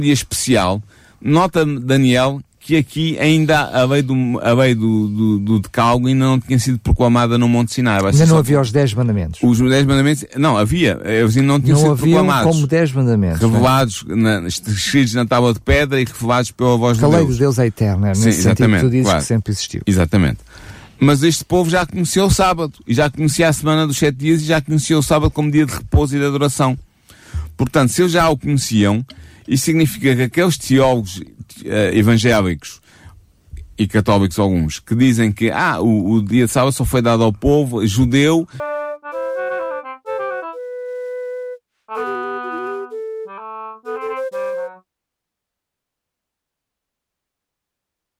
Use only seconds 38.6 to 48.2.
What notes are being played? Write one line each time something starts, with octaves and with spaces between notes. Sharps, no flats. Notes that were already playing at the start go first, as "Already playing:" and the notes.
Already playing: D4 D5
D4
E4 C5
F#4
F#4
E4
D4
C4
A4 C5
G4
F#4
E4
B4
A3
B3 A4
G4
F#4
G4
F#4
E4
F#4
G4
A4
G3
A3
B3 A4
C4
A4
C4
C5
G3 C5
F#3